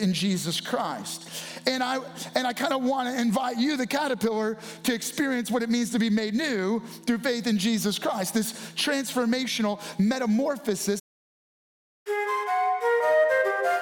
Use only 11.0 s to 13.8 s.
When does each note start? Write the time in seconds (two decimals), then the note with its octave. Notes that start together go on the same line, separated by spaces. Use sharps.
12.07 G#4
12.28 C6
12.47 F#5
12.82 A#4
13.02 D#5
13.29 C5
13.45 G4
13.63 F5